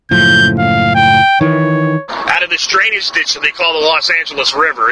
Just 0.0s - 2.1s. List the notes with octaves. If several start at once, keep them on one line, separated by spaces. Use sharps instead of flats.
F#1 A2 F3 G6
F5
G5
D#3 E3 C#5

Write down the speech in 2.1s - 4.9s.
out of this drainage ditch that they call the Los Angeles River.